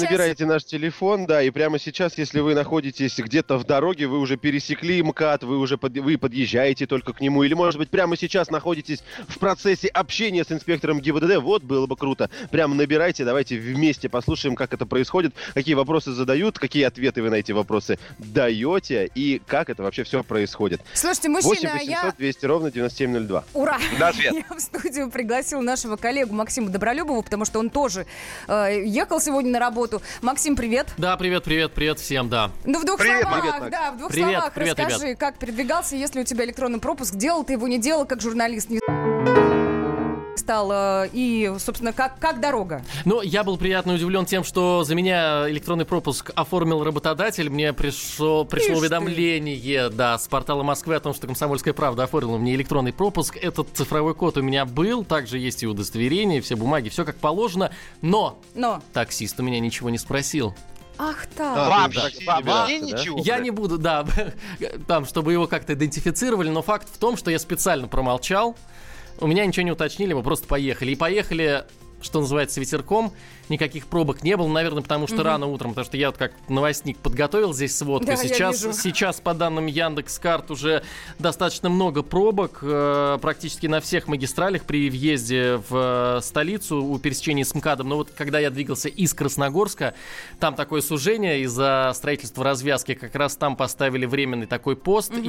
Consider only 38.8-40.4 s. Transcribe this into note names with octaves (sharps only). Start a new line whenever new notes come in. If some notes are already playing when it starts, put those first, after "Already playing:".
Already playing: A4 B4
D2
A3
C3
B4
D#2 G#4 A#4
D#2
D#2
D3
D#2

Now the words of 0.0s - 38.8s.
набирайте наш телефон, да, и прямо сейчас, если вы находитесь где-то в дороге, вы уже пересекли МКАД, вы уже под... вы подъезжаете только к нему, или, может быть, прямо сейчас находитесь в процессе общения с инспектором ГИБДД, вот было бы круто. Прямо набирайте, давайте вместе послушаем, как это происходит, какие вопросы задают, какие ответы вы на эти вопросы даете и как это вообще все происходит. Слушайте, мужчина, 8 800 я... 200 ровно 9702. Ура! Да, Свет. Я в студию пригласил нашего коллегу Максима Добролюбова, потому что он тоже э, ехал сегодня на работу. Максим, привет. Да, привет, привет, привет всем, да. Ну, в двух привет, словах, привет, да, в двух привет, словах привет, расскажи, ребят. как передвигался, если у тебя электронный пропуск, делал ты его, не делал, как журналист не